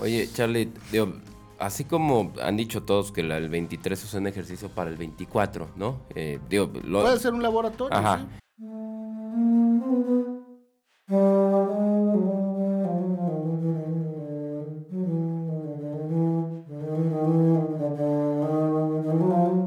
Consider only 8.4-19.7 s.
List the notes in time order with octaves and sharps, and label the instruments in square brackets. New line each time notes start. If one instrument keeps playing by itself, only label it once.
[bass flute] A3
A#3
C4
B3
B3
G3
G#3
F#3
G3
G3
F3
F#3
F3
D#3
E3
E3
D#3
E3
D#3
D3
D#3
F#3
E3
D#3
D3
D3
D#3
E3
D3
D#3
E3
D#3
E3
D#3
D#3
D3
D3
D#3
D#3
E3
F#3
F3
F#3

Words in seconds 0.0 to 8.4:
Oye Charlie, digo, así como han dicho todos que el 23 es un ejercicio para el 24, ¿no? Eh, Puede ser un laboratorio. Ajá.